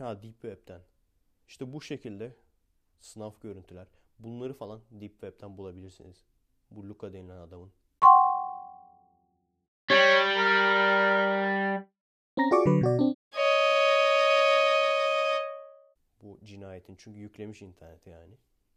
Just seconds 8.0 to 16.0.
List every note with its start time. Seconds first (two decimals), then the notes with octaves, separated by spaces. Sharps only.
8.02 F#5 G5 C6 C#6
9.90 G3 C#5
10.37 A#4
12.37 C4 C#4 A#5 A#6
12.51 F4 F#4 G#4 D5 C#6 D6
12.66 D3 F#3 B4
12.81 B2 F#4 D5
12.99 C4 D4
13.35 C#5 D#5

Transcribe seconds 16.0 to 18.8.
Bu cinayetin. Çünkü yüklemiş internete yani.